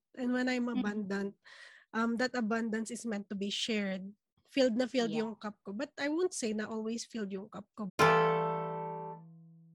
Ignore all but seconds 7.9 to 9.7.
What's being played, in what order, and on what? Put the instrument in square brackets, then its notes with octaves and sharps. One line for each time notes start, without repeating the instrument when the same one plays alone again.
[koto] E3 F4 [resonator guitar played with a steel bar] G3 A3 A4